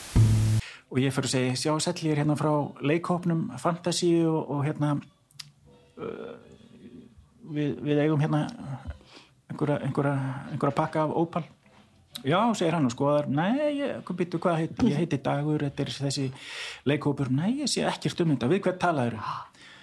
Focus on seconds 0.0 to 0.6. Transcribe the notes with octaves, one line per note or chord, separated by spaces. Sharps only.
A2